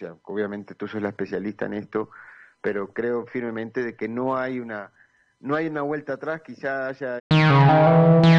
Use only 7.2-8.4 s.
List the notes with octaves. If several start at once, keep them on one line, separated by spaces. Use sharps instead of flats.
D#3
C#3
D#3
E3
E3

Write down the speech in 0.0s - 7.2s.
sea, obviamente tú sos la especialista en esto, pero creo firmemente de que no hay una, no hay una vuelta atrás, quizá haya